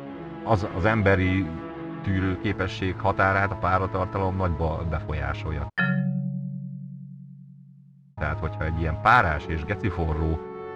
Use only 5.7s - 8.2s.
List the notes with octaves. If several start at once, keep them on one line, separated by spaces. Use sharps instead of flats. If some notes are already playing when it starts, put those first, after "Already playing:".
C#3 F3 F#3